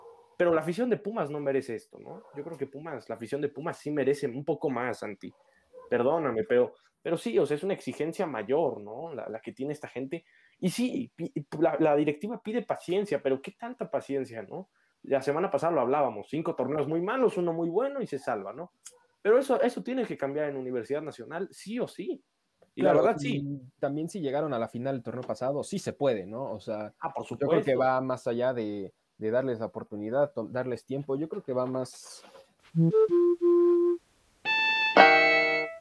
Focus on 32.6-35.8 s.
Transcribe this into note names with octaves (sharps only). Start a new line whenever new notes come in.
E3
A4
F4
F4
A5
D#3 F#4 E5 G5 C#7